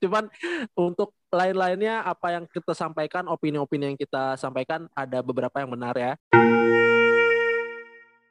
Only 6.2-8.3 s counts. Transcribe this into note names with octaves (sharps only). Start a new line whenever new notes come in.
A#2 A#4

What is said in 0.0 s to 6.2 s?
Cuman untuk lain-lainnya apa yang kita sampaikan, opini-opini yang kita sampaikan ada beberapa yang benar ya.